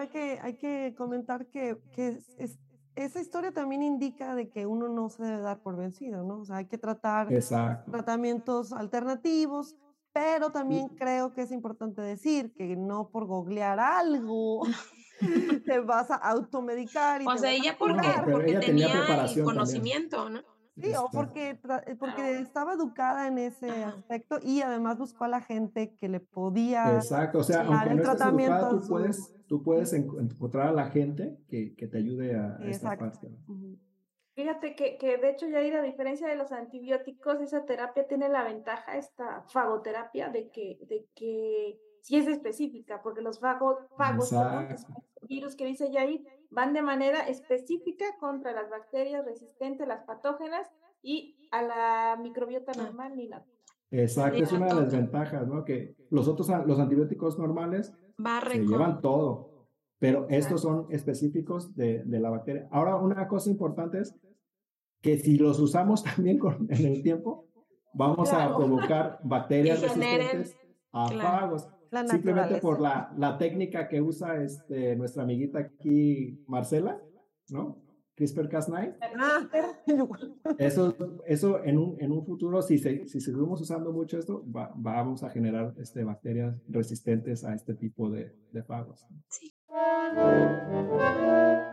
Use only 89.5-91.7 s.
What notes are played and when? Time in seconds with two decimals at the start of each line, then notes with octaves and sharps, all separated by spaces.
89.71 D#4 E4
90.12 D2 G2 D#3 A3 E4
90.64 G2 D#3 G3
90.85 G2 B2 D3 A3
90.97 F#2 A#2 C4 C5 C#5
91.11 A#2 E4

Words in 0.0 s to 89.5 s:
hay que, hay que comentar que, que esa historia también indica de que uno no se debe dar por vencido, ¿no? O sea, hay que tratar tratamientos alternativos, pero también creo que es importante decir que no por googlear algo te vas a automedicar. Y o sea, ella porque, porque tenía, conocimiento, ¿no? Sí, o porque, eh, porque estaba educada en ese aspecto y además buscó a la gente que le podía Exacto, o sea, aunque no tratamiento. Educada, tú, puedes, tú puedes encontrar a la gente que, que te ayude a, esta parte. Fíjate que, que, de hecho, Yair, a diferencia de los antibióticos, esa terapia tiene la ventaja, esta fagoterapia, de que, de que sí es específica, porque los fagos, fagos virus que dice Yair, van de manera específica contra las bacterias resistentes, las patógenas y a la microbiota ah. normal ni nada. Exacto, es una de las ventajas, ¿no? Que los otros, los antibióticos normales se llevan todo, pero estos son específicos de, de, la bacteria. Ahora, una cosa importante es que si los usamos también con, en el tiempo, vamos a provocar bacterias resistentes a fagos. Simplemente por la, la, técnica que usa este, nuestra amiguita aquí, Marcela, ¿no? CRISPR-Cas9. Ah, eso, eso en, un, en un futuro, si, si seguimos usando mucho esto, vamos a generar este, bacterias resistentes a este tipo de, de fagos. Sí,